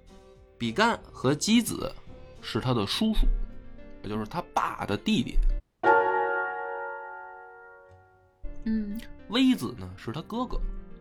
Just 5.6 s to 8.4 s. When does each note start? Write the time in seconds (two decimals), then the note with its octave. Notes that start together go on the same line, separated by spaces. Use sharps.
5.83 F#4 A#4 C#5 G#5 A5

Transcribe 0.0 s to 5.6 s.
比干和箕子是他的叔叔，也就是他爸的弟弟。